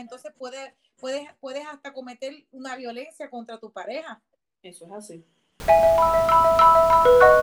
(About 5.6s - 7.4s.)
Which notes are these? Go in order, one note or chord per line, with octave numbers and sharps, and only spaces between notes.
E5 G#5
E5
B5 E6
E5
B5 E6
E5
B5 E6
E5
B5 E6
B4
D#5 F#5 C#6 F#6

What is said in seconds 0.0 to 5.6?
entonces puedes, puedes, puedes hasta cometer una violencia contra tu pareja. Eso es así.